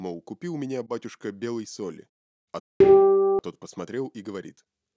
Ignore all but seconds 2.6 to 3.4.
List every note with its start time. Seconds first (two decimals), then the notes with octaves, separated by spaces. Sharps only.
2.80 G4